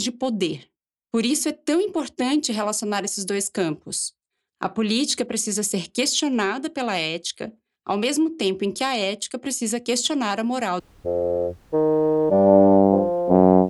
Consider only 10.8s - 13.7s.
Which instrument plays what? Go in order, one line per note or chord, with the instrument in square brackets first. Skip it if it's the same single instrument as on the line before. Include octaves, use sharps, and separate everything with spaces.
[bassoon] F2
D#3
[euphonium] G2 [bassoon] D4
[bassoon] F3
[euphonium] F#2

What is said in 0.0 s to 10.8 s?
de poder. Por isso é tão importante relacionar esses dois campos. A política precisa ser questionada pela ética, ao mesmo tempo em que a ética precisa questionar a moral